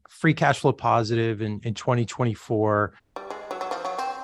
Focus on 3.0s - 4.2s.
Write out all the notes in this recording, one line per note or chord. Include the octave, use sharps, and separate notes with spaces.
G3
G#3
F#3
F#3
F3
F#3
C4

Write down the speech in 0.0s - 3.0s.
Free cash flow positive in, in 2024.